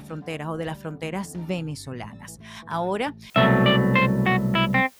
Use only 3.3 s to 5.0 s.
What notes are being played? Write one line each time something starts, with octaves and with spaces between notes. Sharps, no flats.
C2 B2 F#3 A3 E5
D5
C5
F#4
E4
C4